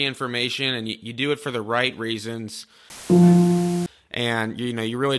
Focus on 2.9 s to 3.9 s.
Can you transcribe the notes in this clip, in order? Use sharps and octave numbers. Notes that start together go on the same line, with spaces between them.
F3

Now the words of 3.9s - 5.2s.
and you know you're really